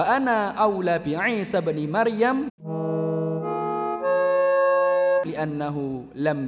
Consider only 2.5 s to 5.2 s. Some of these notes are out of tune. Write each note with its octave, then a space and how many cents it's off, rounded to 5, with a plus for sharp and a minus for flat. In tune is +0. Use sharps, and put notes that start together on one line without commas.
E3 -40 G#3 +0
A#3 +0 F4 +0 G#4 +20
F3 +0 C#5 -30 A5 +0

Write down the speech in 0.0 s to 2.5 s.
ana aula bi Isa bin Maryam